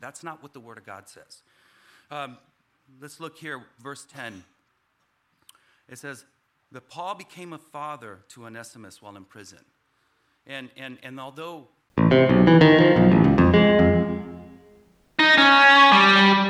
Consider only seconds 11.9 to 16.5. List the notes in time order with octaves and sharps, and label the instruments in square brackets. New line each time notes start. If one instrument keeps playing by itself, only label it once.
[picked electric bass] A1
C3
B1
E3
D#3
F3
B1
A1
C#2
F2
G#3
F2
[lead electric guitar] D#4
C#4
G3